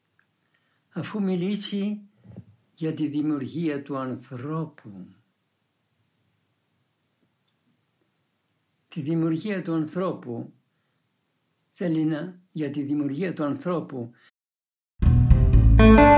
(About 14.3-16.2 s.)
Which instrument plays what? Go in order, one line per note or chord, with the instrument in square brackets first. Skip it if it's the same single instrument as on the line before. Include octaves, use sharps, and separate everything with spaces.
[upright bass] E2 B2
E2 C3
A1
[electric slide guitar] A3
[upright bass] G#2 [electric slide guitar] D4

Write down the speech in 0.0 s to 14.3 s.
αφού μιλήσει για τη δημιουργία του ανθρώπου. Τη δημιουργία του ανθρώπου θέλει να, για τη δημιουργία του ανθρώπου